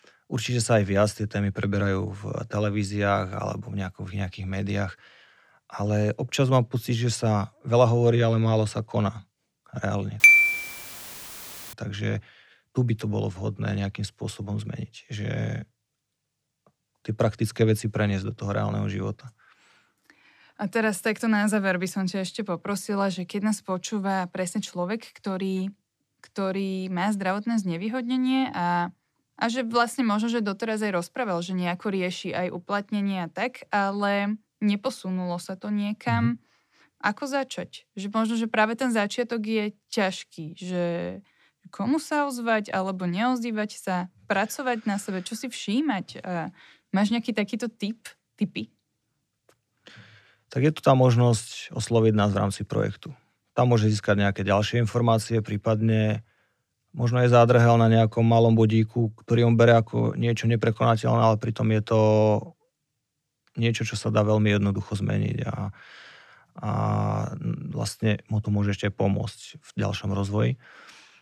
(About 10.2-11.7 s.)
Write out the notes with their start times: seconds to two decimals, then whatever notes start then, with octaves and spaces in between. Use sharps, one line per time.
10.24 D7